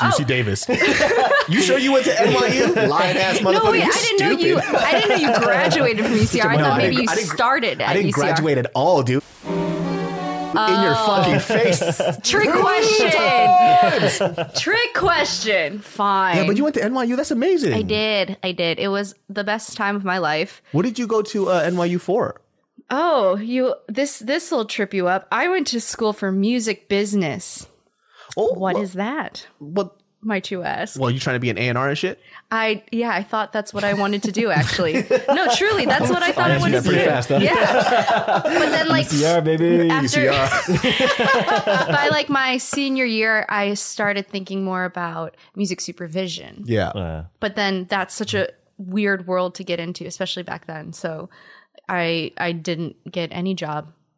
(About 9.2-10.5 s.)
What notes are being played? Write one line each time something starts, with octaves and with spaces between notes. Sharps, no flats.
E3 F3 G3 D4 D#4
C#4 G4 A#4
D4 F#4